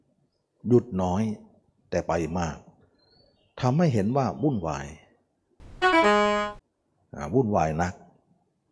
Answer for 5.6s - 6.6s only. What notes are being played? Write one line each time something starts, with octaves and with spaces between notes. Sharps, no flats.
F#4
E4
G#3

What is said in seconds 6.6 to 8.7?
วุ่นวายนัก